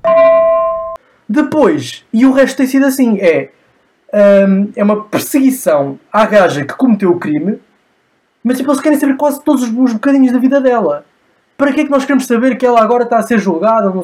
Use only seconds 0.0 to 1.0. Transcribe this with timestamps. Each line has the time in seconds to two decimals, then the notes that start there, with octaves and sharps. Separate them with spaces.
0.04 E5 C6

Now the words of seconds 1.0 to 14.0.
Depois, e o resto tem sido assim, é... hum, é uma perseguição à gaja que cometeu o crime, mas tipo, eles querem saber quase todos os, os bocadinhos da vida dela. Para que é que nós queremos saber que ela agora está a ser julgada, não